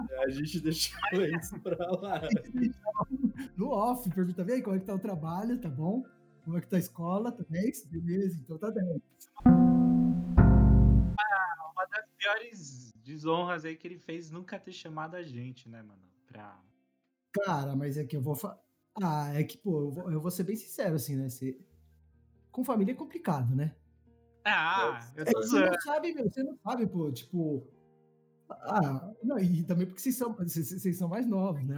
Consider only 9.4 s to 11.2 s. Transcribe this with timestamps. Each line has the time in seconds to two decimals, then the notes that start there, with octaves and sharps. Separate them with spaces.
9.46 F3 B3
10.37 A#1 G#2 C3 F3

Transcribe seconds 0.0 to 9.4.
A gente deixou isso pra lá. No off, pergunta, vem aí, como é que tá o trabalho, tá bom? Como é que tá a escola, tá 10? Beleza, então tá 10.